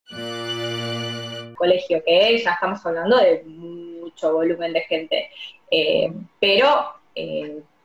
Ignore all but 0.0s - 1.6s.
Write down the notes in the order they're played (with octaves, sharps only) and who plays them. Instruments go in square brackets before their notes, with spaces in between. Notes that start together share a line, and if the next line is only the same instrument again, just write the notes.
[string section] A#2 D5 F#6